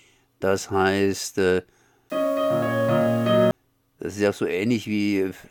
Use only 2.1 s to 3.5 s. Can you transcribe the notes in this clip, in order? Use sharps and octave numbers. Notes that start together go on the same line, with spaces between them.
C#4 D#5
D#5
A#2
C#5
A#2 D#5
F#3 D#5